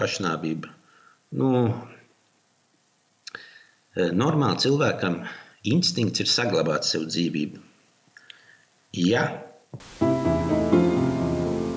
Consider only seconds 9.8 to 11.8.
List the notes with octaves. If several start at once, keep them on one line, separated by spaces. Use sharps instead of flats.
C3 E4
E2 E4
A3 D#4
F3 F4
C3
E2
A3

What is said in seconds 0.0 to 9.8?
pašnāvību, nu, e, normāli cilvēkam instinkts ir saglabāt sev dzīvību. Ja